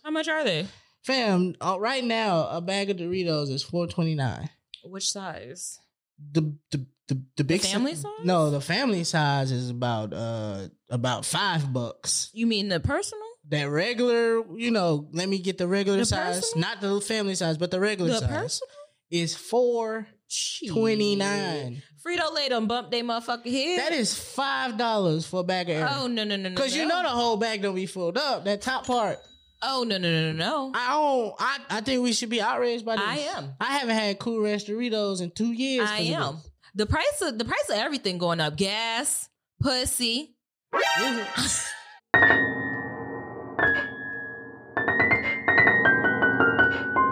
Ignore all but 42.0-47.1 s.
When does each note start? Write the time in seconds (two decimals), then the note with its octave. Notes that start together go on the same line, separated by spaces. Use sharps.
42.14 A#6
42.22 A6
42.30 A#6
43.59 A6
43.63 G#6
44.77 A6
44.88 A#6
45.00 B6
45.11 C7
45.48 A#6
45.58 B6
45.67 A#6
45.85 G6
46.04 F#6
46.22 F#6
46.40 F6
46.59 F#6
46.96 C6